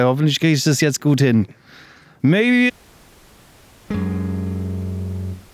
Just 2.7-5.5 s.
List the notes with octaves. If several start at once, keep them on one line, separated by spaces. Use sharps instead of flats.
F#2 G#3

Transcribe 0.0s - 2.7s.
Hoffentlich kriege ich das jetzt gut hin. Maybe